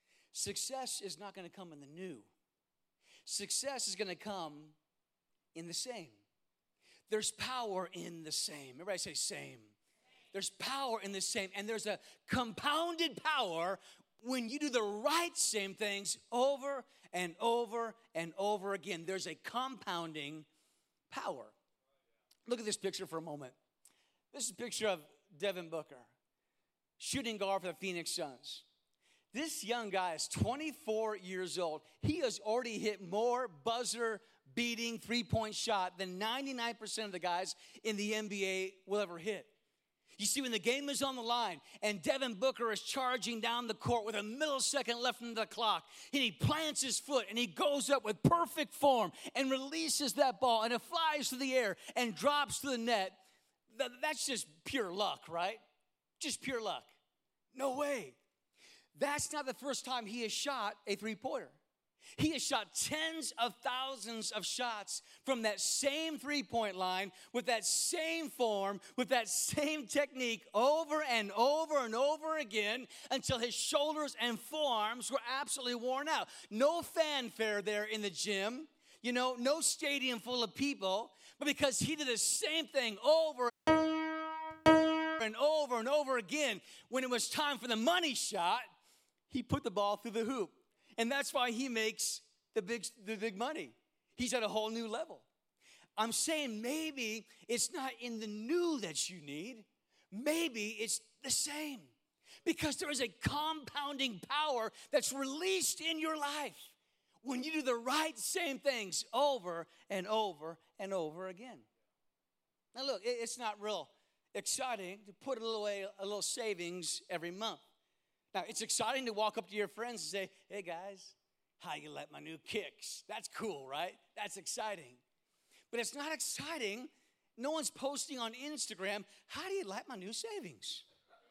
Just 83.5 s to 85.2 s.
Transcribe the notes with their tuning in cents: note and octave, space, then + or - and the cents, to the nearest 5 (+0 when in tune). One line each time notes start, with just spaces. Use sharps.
D#4 +30
D#4 +35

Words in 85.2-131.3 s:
and over and over again, when it was time for the money shot, he put the ball through the hoop. And that's why he makes the big, the big money. He's at a whole new level. I'm saying maybe it's not in the new that you need, maybe it's the same. Because there is a compounding power that's released in your life when you do the right same things over and over and over again. Now, look, it's not real exciting to put a little a little savings every month. Now, it's exciting to walk up to your friends and say, "Hey guys, how you like my new kicks. That's cool, right? That's exciting. But it's not exciting. No one's posting on Instagram, how do you like my new savings?